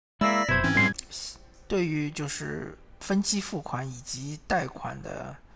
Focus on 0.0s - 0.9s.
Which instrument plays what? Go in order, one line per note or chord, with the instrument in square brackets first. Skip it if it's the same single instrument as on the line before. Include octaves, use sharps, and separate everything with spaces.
[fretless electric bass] G#3 [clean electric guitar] A#3 E4 [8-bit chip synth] D5 A#6 B6 [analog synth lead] E6
[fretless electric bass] F1 F#2 B2 [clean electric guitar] E4 C5 [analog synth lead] G#6
[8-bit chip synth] G#2 C4 C#4 [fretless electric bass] E3
[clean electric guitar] F#2 C6 [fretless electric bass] A2 F#3 G3